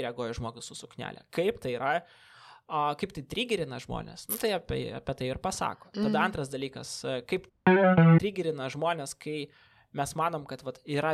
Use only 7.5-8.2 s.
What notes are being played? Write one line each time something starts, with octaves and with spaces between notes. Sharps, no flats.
F#3
G3
F#3
E3